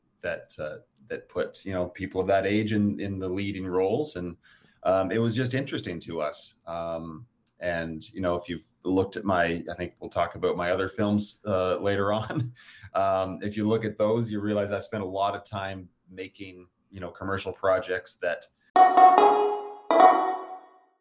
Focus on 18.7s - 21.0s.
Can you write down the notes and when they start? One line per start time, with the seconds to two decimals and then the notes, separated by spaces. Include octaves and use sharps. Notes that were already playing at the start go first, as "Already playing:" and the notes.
18.76 F#4
18.97 F#4
19.18 G#4
19.91 E4
20.00 F#4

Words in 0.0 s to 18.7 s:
that uh, that put you know people of that age in in the leading roles, and um, it was just interesting to us. Um, and you know, if you've looked at my, I think we'll talk about my other films uh, later on. Um, if you look at those, you realize I've spent a lot of time making you know commercial projects that